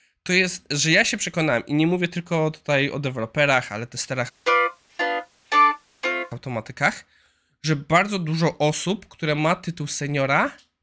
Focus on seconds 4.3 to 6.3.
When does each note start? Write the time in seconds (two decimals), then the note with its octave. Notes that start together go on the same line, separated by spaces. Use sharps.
4.46 F4 B4 D5
4.99 B3 D4 F4
5.52 D4 A4 D5 A5
6.03 A3 C4 F4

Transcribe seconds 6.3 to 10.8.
automatykach, że bardzo dużo osób, które ma tytuł seniora,